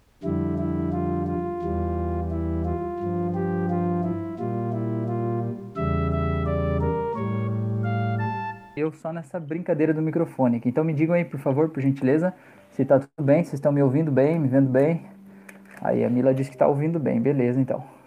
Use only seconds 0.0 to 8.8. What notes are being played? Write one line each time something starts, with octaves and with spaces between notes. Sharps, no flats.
F2 D3 G3 E4
E4
F4
F4
E2 E3 G3
E4
F4
G2 F3
G4
F4
E4
A#2 G3 F4
E4
F4
E2 C#3 G3 E5
E5
D5
A#4
A2 G3 C#5
F5
A5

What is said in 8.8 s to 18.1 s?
E eu só nessa brincadeira do microfone. Então me digam aí, por favor, por gentileza, se está tudo bem, se estão me ouvindo bem, me vendo bem. Aí a Mila disse que está ouvindo bem, beleza então.